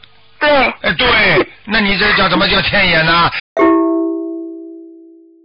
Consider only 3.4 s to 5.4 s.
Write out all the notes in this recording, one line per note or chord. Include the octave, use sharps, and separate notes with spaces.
E4 G4 E5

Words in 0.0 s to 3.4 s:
对。哎，对，那你这叫什么叫天眼呢？